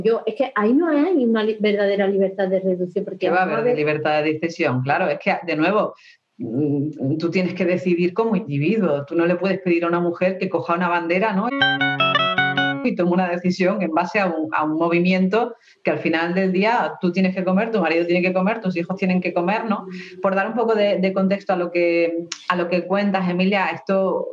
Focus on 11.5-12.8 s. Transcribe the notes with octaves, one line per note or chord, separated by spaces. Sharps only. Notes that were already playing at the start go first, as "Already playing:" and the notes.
Already playing: C#4
C#3 G5
C#3 F#5
F#3 E5
D5
F#3 E5
C#3 F#5
C#4 F#5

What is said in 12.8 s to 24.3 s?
y tome una decisión en base a un, movimiento que al final del día tú tienes que comer, tu marido tiene que comer, tus hijos tienen que comer. ¿no? Por dar un poco de, contexto a lo, que, a lo que cuentas, Emilia, esto